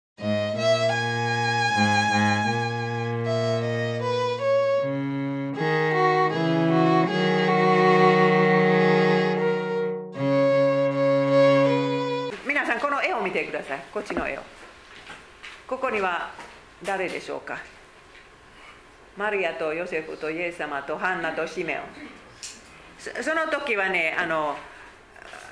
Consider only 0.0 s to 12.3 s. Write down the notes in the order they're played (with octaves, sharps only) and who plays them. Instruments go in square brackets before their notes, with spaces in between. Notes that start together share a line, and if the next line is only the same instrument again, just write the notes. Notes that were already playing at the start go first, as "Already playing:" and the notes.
[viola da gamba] G#2 [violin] D#5
[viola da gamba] A#2 [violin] E5
[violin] G#5
[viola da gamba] G#2
G#2
A#2
[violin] E5
D#5
B4
C#5
[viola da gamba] C#3
[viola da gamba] D#3 [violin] G#4
[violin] F#4
[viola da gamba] C#3 E3 [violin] G#4
[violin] F#4
[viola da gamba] D#3 F#3 [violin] G#4
[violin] F#4
G#4
A#4
[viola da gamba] C#3 [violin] C#5
[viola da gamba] C#3
[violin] C#5
C#5
B4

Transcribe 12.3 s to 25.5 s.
皆さんこの絵を見てください。こっちの絵を。ここには誰でしょうか。マリアとヨセフとイエス様とハンナとシメオン。その時はねあの